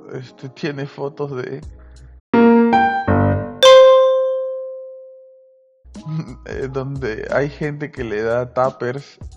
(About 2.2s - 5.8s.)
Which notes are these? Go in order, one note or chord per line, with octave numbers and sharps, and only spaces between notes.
A#3
G5
G1
C5 C6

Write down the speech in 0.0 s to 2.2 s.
Este tiene fotos de